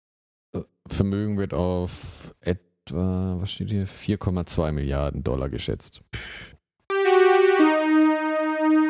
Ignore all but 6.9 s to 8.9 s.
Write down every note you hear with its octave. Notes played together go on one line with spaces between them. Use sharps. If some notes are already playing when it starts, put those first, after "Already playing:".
Already playing: G4
F#4
D#4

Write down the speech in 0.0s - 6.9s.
Vermögen wird auf etwa, was steht hier, 4,2 Milliarden Dollar geschätzt.